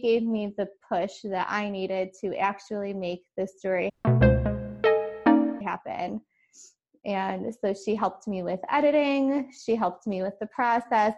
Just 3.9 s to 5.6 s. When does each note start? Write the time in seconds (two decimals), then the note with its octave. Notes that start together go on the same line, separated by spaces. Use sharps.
4.05 B2 A3
4.21 C#2 B2 G#3 C5
4.46 G#3
4.84 A4 D#5 G#5
5.26 A#3 C#4 D#4 D5